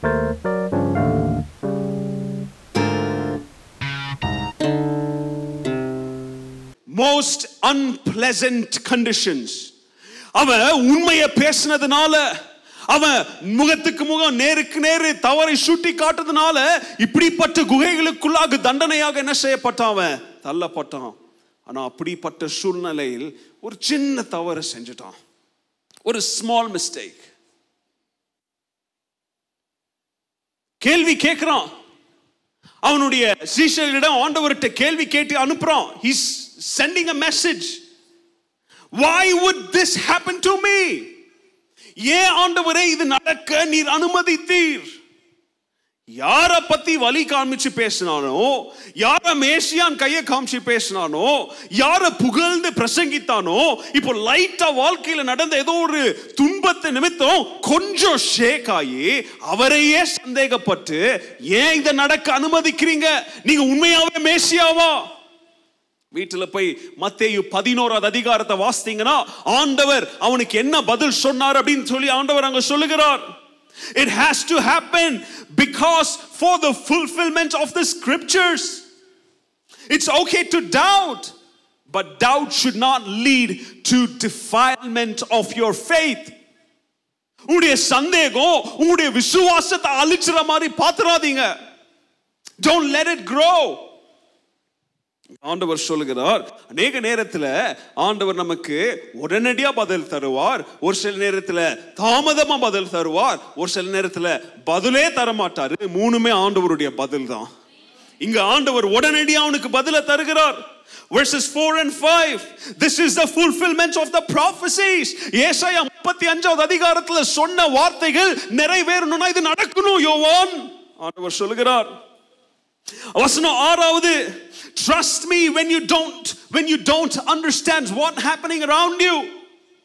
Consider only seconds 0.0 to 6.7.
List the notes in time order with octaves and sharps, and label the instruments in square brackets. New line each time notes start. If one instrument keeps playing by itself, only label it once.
[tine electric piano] D#2 A3 A#4 C5 A6
F#3 A#4 D5
G2 C#3 F3 C#4 D4
A1 D#2 D3 A3 F5
C#3 G3
[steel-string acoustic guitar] D2 G#2 D3 A3 F4 A#4
[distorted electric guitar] C#3
[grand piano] C2 G#2 [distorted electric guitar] A#5
[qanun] D3 D#4
C3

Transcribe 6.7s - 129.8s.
மோஸ்ட் அன்பிளசன்ட் கண்டிஷன்ஸ் அவன் உண்மையை பேசினதுனால அவன் முகத்துக்கு முகம் நேருக்கு நேரு தவறை சுட்டி காட்டுறதுனால இப்படிப்பட்ட குகைகளுக்குள்ளாக தண்டனையாக என்ன செய்யப்பட்டான் அவன்? தள்ளப்பட்டான். ஆனா அப்படிப்பட்ட சூழ்நிலையில் ஒரு சின்ன தவறு செஞ்சுட்டான். ஒரு ஸ்மால் மிஸ்டேக் கேள்வி கேட்கிறான் அவனுடைய சீஷர்களிடம் ஆண்டவர்கிட்ட கேள்வி கேட்டு அனுப்புறான். He's sending a message why would this happen to me? ஏன் ஆண்டவரே இது நடக்க நீர் அனுமதித்தீர். யாரை பத்தி வழி காமிச்சு பேசினானோ யார மேசியான் கையை காமிச்சு பேசினானோ யார புகழ்ந்து பிரசங்கித்தானோ இப்போ லைட்டா வாழ்க்கையில நடந்த ஏதோ ஒரு துன்பத்தை நிமித்தம் கொஞ்சம் ஷேக் ஆகி அவரையே சந்தேகப்பட்டு ஏன் இதை நடக்க அனுமதிக்கிறீங்க? நீங்க உண்மையாவே மேசியாவா? வீட்டுல போய் மத்தேயு பதினோராவது அதிகாரத்தை வாசித்தீங்கன்னா ஆண்டவர் அவனுக்கு என்ன பதில் சொன்னார் அப்படின்னு சொல்லி ஆண்டவர் அங்க சொல்லுகிறார் It has to happen because for the fulfillment of the scriptures. It's okay to doubt, but doubt should not lead to defilement of your faith. உங்களுடைய சந்தேகம் உங்களுடைய விசுவாசத்தை அழிச்சிற மாதிரி பாத்துறாதீங்க Don't let it grow. ஆண்டவர் சொல்லுகிறார் அநேக நேரத்தில் ஆண்டவர் நமக்கு உடனடியா பதில் தருவார். ஒரு சில நேரத்தில் தாமதமா பதில் தருவார். ஒரு சில நேரத்தில் பதிலே தர மாட்டாரு மூணுமே ஆண்டவருடைய பதில் தான். இங்க ஆண்டவர் உடனடியா அவனுக்கு பதில தருகிறார். Verses 4 and 5 this is the fulfillment of the prophecies. ஏசாயா 35வது அதிகாரத்துல சொன்ன வார்த்தைகள் நிறைவேறணும்னா இது நடக்கணும் யோவான். ஆண்டவர் சொல்லுகிறார் வசனம் ஆறாவது trust me when you don't when you don't understand what happening around you